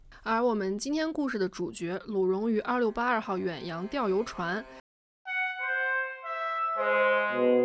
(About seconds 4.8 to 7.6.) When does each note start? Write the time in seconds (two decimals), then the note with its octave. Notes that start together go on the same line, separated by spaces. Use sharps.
5.27 F#5
5.61 C5
6.24 E5
6.77 G#3 C5
7.32 B2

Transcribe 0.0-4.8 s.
而我们今天故事的主角鲁荣鱼二六八二号远洋钓游船，